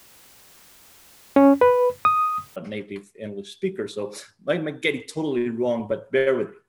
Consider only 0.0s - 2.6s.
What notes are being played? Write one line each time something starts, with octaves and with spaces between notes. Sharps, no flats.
C#4
B4
D#6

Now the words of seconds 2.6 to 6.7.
a native English speaker, so I might get it totally wrong, but bear with me.